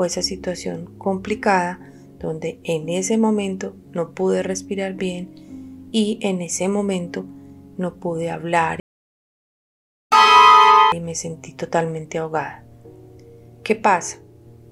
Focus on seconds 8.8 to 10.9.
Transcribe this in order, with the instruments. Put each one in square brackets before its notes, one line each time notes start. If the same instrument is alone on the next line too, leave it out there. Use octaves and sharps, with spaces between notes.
[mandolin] G#4 A4 [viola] B5 C6 [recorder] D#6